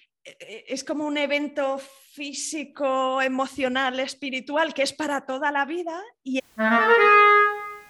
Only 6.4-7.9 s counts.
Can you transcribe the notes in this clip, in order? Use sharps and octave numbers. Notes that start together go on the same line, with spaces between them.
A3
A#3
A4
A#4
G#4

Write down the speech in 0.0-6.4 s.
e, es como un evento físico, emocional, espiritual que es para toda la vida y